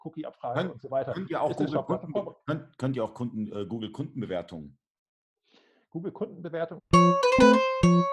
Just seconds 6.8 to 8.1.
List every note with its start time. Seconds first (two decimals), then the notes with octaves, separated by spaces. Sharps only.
6.93 F3 C#5
7.23 B4
7.32 C5
7.38 A3 C4 B4
7.53 C5
7.83 F3 C#5